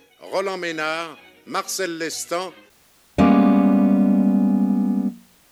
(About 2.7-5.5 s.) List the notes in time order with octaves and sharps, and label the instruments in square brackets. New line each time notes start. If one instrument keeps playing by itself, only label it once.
[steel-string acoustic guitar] G3 G#3 A#3 B3 C#4